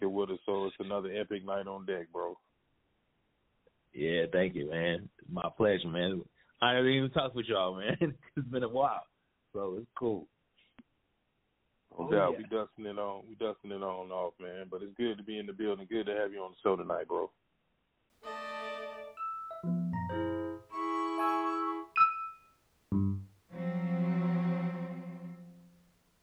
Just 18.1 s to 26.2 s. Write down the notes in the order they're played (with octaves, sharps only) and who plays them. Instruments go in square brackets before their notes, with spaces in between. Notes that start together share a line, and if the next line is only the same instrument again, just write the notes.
[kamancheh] A3 D5 [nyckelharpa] D#5 A5
[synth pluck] E6
E5
F3 B3
F#2 A#2 A#5
[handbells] E4 G#4 C5
[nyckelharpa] E4 G#4 [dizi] C#6
[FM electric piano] E5 G#5 E6
[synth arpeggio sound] E6 D#7
[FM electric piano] G2
[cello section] F3 F#3 C4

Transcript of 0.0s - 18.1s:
it with us. So it's another epic night on deck, bro. Yeah, thank you, man. It's my pleasure, man. I haven't even talked with y'all, man. it's been a while, so it's cool. No Oh, doubt, yeah. we dusting it on, we dusting it on and off, man. But it's good to be in the building. Good to have you on the show tonight, bro.